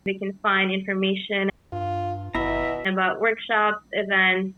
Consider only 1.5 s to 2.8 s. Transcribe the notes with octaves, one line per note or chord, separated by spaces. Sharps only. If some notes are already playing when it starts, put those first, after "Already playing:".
G2 F4
G#1 B2 E4 E5 A#5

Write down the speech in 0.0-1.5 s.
They can find information